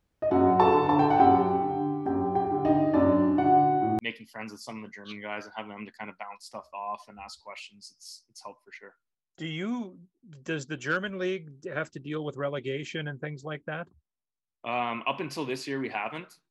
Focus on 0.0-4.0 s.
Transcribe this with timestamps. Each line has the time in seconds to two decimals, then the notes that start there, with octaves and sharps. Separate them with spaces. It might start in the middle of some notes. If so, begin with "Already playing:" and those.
0.22 D#5
0.31 F#2 F#4 F#5
0.60 A4 A5
0.74 D3
0.89 A5
0.99 G5
1.10 F#5
1.19 F#2 G4 G5
1.63 D3
2.06 F#2 G4 G5
2.35 G4 G5
2.51 D3
2.65 D#4 D#5
2.94 F#2 D4 D5
3.37 D3 F#4 F#5
3.82 A2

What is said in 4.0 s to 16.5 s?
making friends with some of the German guys and having them to kind of bounce stuff off and ask questions. It's it's helped for sure. Do you does the German league have to deal with relegation and things like that? Um, up until this year, we haven't.